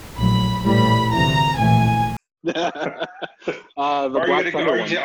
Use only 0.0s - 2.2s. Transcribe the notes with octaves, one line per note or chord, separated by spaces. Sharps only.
A#1 A2 F#3 B5
A#1 A2 E3 G3 B5
D2 C3 E3 A#5
A#1 A2 E3 G#5